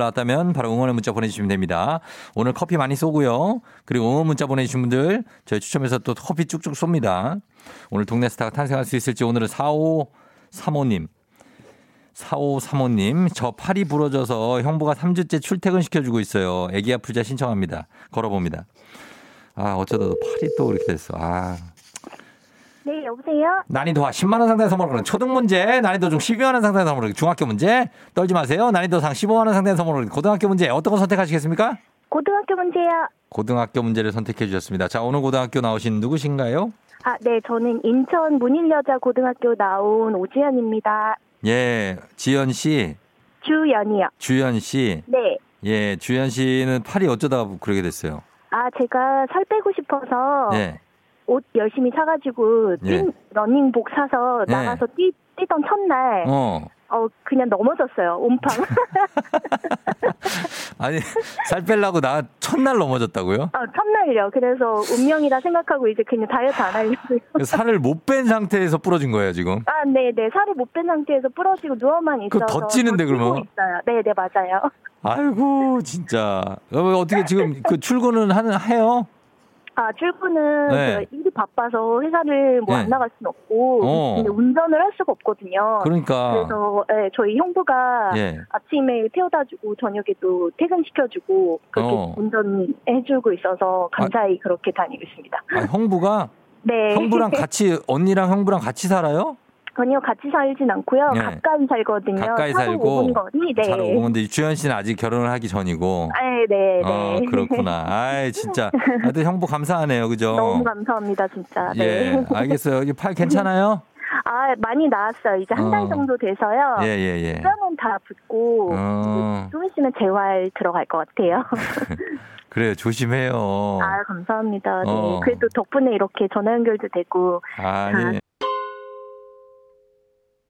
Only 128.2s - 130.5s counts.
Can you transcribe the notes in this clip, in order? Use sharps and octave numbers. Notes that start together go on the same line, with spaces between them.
G#4 C5 C6 F#6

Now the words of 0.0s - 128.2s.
나왔다면 바로 응원의 문자 보내주시면 됩니다. 오늘 커피 많이 쏘고요. 그리고 응원 문자 보내주신 분들 저희 추첨해서 또 커피 쭉쭉 쏩니다. 오늘 동네 스타가 탄생할 수 있을지 오늘은 4535님 4535님, 저 팔이 부러져서 형부가 3주째 출퇴근 시켜주고 있어요. 애기 아플자 신청합니다. 걸어봅니다. 아, 어쩌다 팔이 또 이렇게 됐어. 아. 네, 여보세요? 난이도 10만원 상당의 선물을 초등 문제, 난이도 중 12만원 상당의 선물을 중학교 문제, 떨지 마세요. 난이도 상 15만원 상당의 선물을 고등학교 문제, 어떤 거 선택하시겠습니까? 고등학교 문제요. 고등학교 문제를 선택해 주셨습니다. 자, 오늘 고등학교 나오신 누구신가요? 아, 네, 저는 인천 문일여자 고등학교 나온 오지연입니다. 예, 지연 씨, 주연이요. 주연 씨. 네. 예, 주연 씨는 팔이 어쩌다 그러게 됐어요? 아, 제가 살 빼고 싶어서 예. 옷 열심히 사가지고 예. 뛴 러닝복 사서 예. 나가서 뛰, 뛰던 첫날 어. 어. 그냥 넘어졌어요. 온팡. 아니, 살 빼려고 나 첫날 넘어졌다고요? 아, 첫날요. 그래서 운명이다 생각하고 이제 그냥 다이어트 안 하려고요. 살을 못 뺀 상태에서 부러진 거예요, 지금. 아, 네, 네. 살을 못 뺀 상태에서 부러지고 누워만 그거 있어서 더 찌는데, 더 찌고 그러면? 있어요. 네, 네, 맞아요. 아이고, 진짜. 어, 어떻게 지금 그 출근은 하는, 해요? 아, 출근은 네. 제가 일이 바빠서 회사를 뭐안 네. 나갈 수는 없고 어. 근데 운전을 할 수가 없거든요. 그러니까. 그래서 예, 저희 형부가 예. 아침에 태워다주고 저녁에 또 퇴근시켜주고 그렇게 어. 운전해주고 있어서 감사히 그렇게 다니고 있습니다. 아, 형부가 네. 형부랑 같이 언니랑 형부랑 같이 살아요? 전혀 같이 살진 않고요. 네. 가까이 살거든요. 가까이 살고 5분 거리. 네. 차로 오는데 주현 씨는 아직 결혼을 하기 전이고. 네, 네, 네. 어, 그렇구나. 아이, 진짜. 하여튼 형부 감사하네요. 그죠? 너무 감사합니다, 진짜. 네. 예, 알겠어요. 이팔 괜찮아요? 아, 많이 나았어요. 이제 한달 어. 정도 돼서요. 예, 예, 예. 뼈는 다 붙고 어, 좀 있으면 재활 들어갈 것 같아요. 그래요. 조심해요. 아, 감사합니다. 네. 어. 그래도 덕분에 이렇게 전화 연결도 되고 아니.